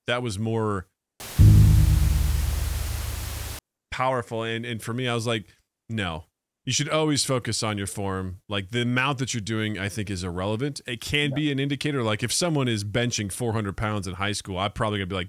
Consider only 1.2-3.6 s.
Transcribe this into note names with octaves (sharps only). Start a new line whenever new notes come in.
D1 G#1 G#2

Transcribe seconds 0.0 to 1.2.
That was more